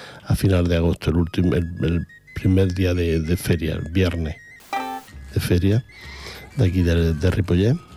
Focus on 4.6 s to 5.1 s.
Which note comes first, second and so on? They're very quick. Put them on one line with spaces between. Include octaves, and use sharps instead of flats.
G4 C4 A4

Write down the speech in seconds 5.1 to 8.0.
de feria de aquí de, de Ripollet.